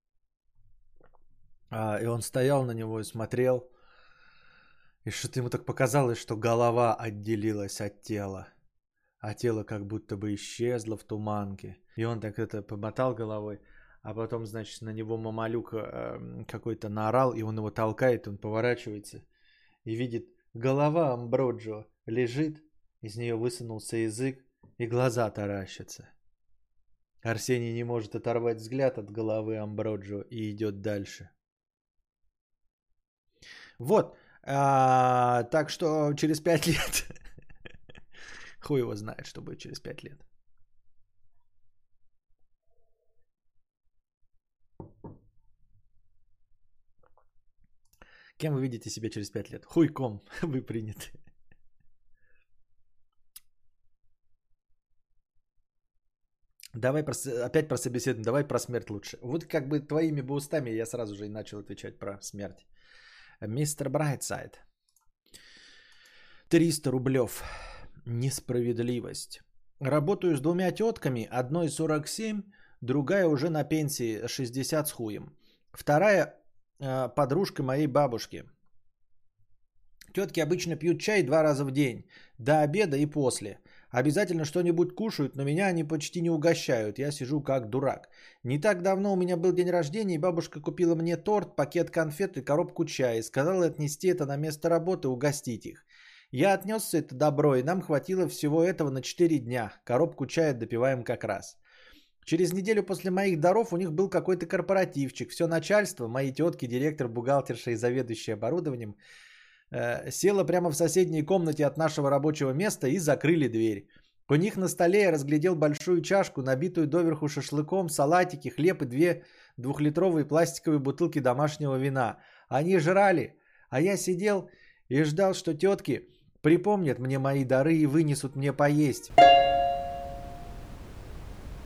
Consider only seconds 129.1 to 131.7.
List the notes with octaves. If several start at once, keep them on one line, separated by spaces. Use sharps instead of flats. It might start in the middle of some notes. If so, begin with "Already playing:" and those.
C#5 F5